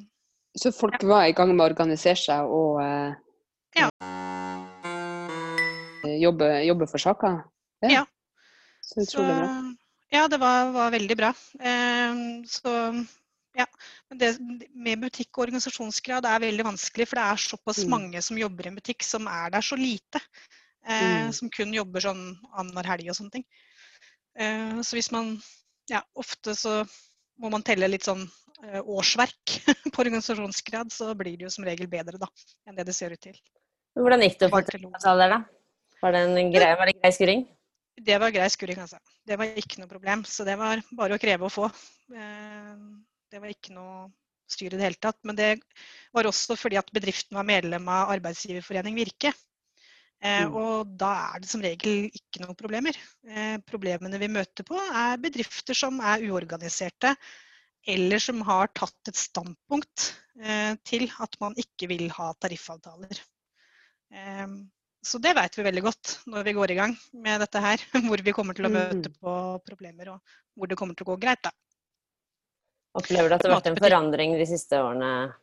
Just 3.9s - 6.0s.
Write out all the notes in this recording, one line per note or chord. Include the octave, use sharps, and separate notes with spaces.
F#2
F3
E3
B6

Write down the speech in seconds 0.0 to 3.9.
Så folk var i gang med å organisere seg og eh, Ja.